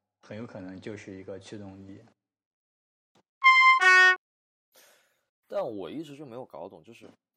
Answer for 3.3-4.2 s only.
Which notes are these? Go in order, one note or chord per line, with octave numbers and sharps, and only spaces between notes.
C6
F#4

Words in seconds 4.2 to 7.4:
但我一直就没有搞懂，就是